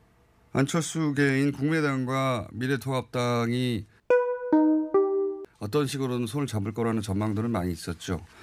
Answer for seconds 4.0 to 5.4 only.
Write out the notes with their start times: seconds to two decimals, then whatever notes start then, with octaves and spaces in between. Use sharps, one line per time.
4.10 B4
4.53 D#4
4.94 G4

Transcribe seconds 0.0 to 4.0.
안철수계인 국민의당과 미래통합당이